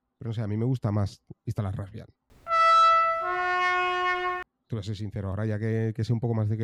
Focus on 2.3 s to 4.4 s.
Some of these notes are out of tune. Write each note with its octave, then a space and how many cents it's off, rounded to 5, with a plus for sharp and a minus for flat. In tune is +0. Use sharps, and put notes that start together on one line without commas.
E5 +0
F#4 -40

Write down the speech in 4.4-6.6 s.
Tú voy a ser sincero, ahora ya que, que, sé un poco más de qué